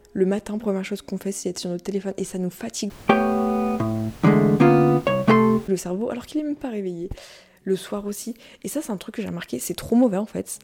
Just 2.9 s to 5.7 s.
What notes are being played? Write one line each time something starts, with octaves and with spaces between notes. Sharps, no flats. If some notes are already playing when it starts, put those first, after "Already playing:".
A3 B3 G4 C#5 G5
A2
E2 D3 F#3 G#3 A3
D3 A#3 B3 C#4 F4
C2 C#5
C3 A3 G4 A4 F#5 C6